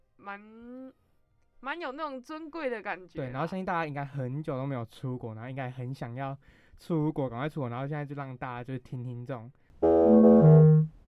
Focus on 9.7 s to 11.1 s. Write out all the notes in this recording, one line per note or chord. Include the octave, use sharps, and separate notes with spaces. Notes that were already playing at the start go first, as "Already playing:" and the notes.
E2
A3
E2
D#3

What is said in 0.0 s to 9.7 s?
蛮蛮有那种尊贵的感觉。对，然后相信大家应该很久都没有出国，然后应该很想要出国，赶快出国，然后现在就让大家就是听听这种。